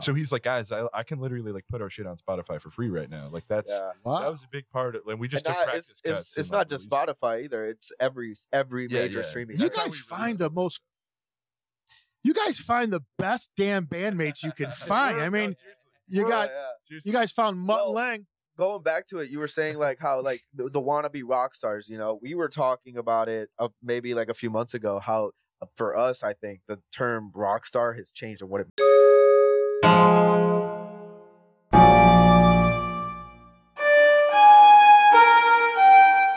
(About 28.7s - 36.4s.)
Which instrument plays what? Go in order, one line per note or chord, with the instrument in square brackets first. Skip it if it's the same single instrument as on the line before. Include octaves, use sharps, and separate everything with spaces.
[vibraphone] G#4 C#5 D#6
[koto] F3 G#3
[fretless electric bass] A#1 [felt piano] F3 F#3 [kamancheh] D5 D6 [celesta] G#5
[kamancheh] D5
G#5
A#4
G5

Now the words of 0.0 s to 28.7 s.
So he's like, guys, I, I can literally like put our shit on Spotify for free right now. Like that's Yeah. that was a big part of like we just And took not- practice it's cuts. it's, it's not just released- Spotify either. It's every every Yeah, major yeah. streaming. You guys find the most. You guys find the best damn bandmates you can find. I mean, you Yeah, got yeah. you guys found Mutt Well, Lang. Going back to it, you were saying like how like the, the wannabe rock stars. You know, we were talking about it uh, maybe like a few months ago. How uh, for us, I think the term rock star has changed and what it